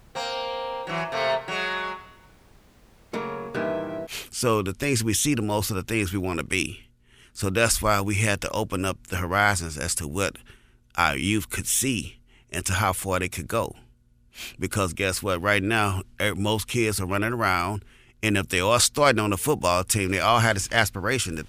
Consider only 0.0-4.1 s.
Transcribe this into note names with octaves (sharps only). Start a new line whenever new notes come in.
A#3 C4
E3 F#3
C3 A3 A#3
F#3 G#3
C#3 F#3 A3 A#3 C#5
G2 A#2 D#3 E3 E5